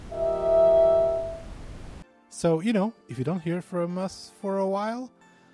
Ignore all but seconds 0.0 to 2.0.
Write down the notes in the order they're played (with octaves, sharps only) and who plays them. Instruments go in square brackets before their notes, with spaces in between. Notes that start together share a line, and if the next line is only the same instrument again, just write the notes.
[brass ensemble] F3 G4 A#4 D#5 E5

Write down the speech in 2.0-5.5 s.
so you know, if you don't hear from us for a while,